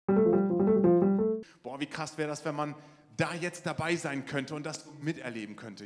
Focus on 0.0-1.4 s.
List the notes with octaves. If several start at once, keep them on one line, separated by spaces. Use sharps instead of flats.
G3
A3
F3
G3
F3
G3
A3
G3
F3
G3
A3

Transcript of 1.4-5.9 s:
boah, wie krass wäre das, wenn man da jetzt dabei sein könnte und das miterleben könnte.